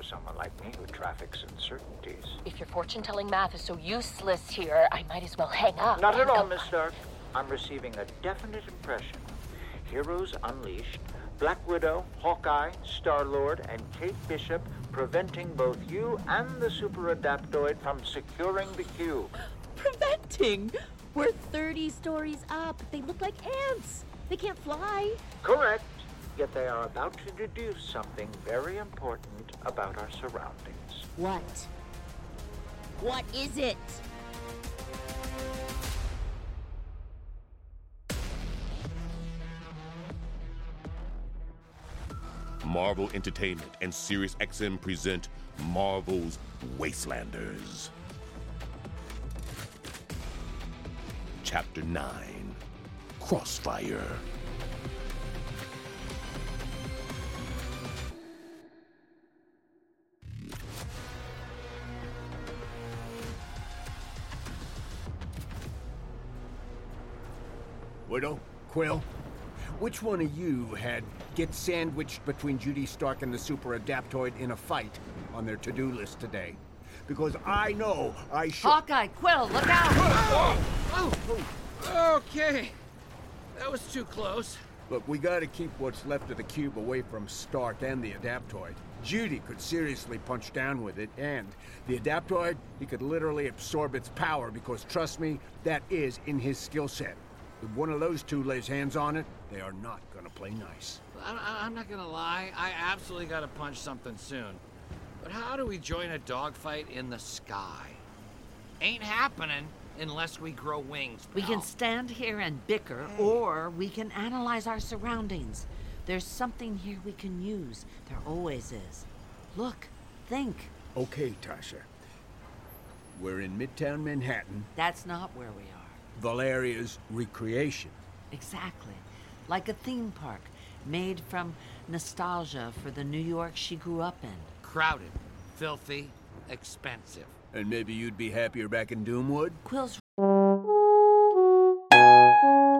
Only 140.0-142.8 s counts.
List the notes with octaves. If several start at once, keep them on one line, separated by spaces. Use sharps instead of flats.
G3
G#4
F#4
B2 G#5
C#4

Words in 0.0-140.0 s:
someone like me who traffics in certainties. If your fortune telling math is so useless here, I might as well hang up. Not at all, go- Miss Stark. I'm receiving a definite impression. Heroes Unleashed, Black Widow, Hawkeye, Star Lord, and Kate Bishop preventing both you and the super adaptoid from securing the cube. preventing. We're 30 stories up. They look like ants. They can't fly. Correct. Yet they are about to deduce something very important about our surroundings. What? What is it? Marvel Entertainment and Sirius XM present Marvel's Wastelanders. Chapter 9 Crossfire. Widow? Quill? Which one of you had get sandwiched between Judy Stark and the super adaptoid in a fight on their to-do list today? Because I know I should. Hawkeye, Quill, look out! oh Okay. That was too close. Look, we gotta keep what's left of the cube away from Stark and the Adaptoid. Judy could seriously punch down with it, and the Adaptoid, he could literally absorb its power because, trust me, that is in his skill set. If one of those two lays hands on it, they are not gonna play nice. I, I- I'm not gonna lie, I absolutely gotta punch something soon. But how do we join a dogfight in the sky? Ain't happening unless we grow wings. We can stand here and bicker, or we can analyze our surroundings. There's something here we can use. There always is. Look, think. Okay, Tasha. We're in Midtown Manhattan, That's not where we are. Valeria's recreation. Exactly. Like a theme park made from nostalgia for the New York she grew up in. Crowded, filthy, expensive. And maybe you'd be happier back in Doomwood? Quill's